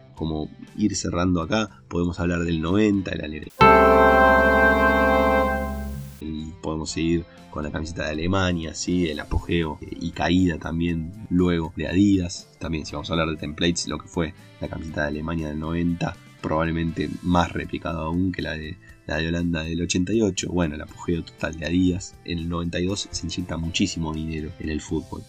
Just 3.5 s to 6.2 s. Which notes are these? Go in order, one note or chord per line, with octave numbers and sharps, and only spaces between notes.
C#2 F#2 G3 A3 C4 A4 C5 G5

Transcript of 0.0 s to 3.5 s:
como ir cerrando acá, podemos hablar del 90,